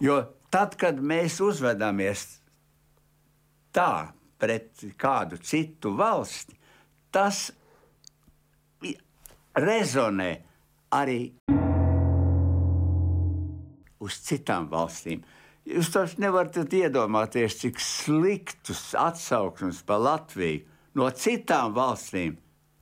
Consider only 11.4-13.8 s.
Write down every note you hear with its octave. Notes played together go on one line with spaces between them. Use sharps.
F2 C3 C#4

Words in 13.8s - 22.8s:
uz citām valstīm. Jūs taču nevarat iedomāties, cik sliktus atsauksmes par Latviju no citām valstīm